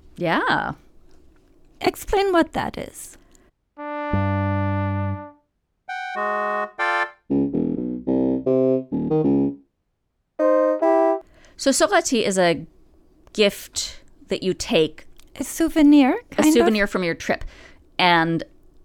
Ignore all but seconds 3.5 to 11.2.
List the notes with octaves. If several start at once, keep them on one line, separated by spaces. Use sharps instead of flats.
D4
G2
F#5 G5
G#3 F#4
F4 A4 D5 F5 G5
C#2
E1
B1
C2
C3
D#1
D#3
C#2
D#4 C5
E4 G4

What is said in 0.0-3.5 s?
Yeah. Explain what that is.